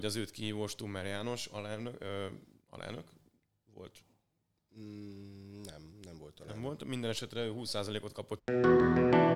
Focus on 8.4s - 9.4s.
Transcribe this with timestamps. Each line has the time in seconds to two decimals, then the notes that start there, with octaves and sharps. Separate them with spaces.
8.48 B2
8.64 E2 F#4
8.80 E2
8.96 B2
9.13 E3 D4